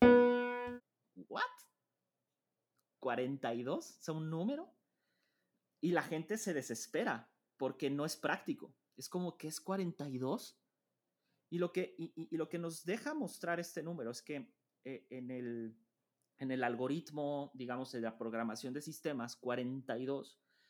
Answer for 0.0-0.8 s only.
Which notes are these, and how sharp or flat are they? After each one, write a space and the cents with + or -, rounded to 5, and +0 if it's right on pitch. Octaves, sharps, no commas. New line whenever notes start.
B3 -25